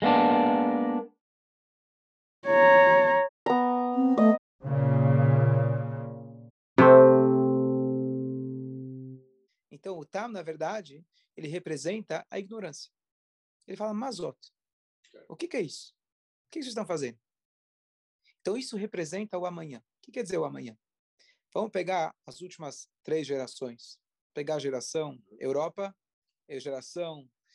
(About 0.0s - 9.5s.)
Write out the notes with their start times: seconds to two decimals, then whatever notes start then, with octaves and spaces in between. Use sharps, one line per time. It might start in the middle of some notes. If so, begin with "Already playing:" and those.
0.02 G#3 A#3 B3 D4
2.47 C#5 A#5
3.46 B3 A#5
3.95 C4
4.17 A3 D#5
4.64 A#2 C#3
6.78 C3 A3 C4